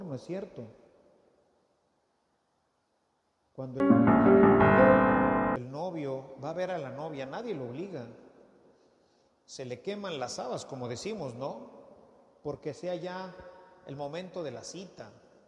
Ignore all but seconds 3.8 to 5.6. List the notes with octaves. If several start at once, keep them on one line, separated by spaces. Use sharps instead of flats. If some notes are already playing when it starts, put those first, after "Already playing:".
Already playing: G3 C#4
A#2
A#1
G3
A#1
G1
C4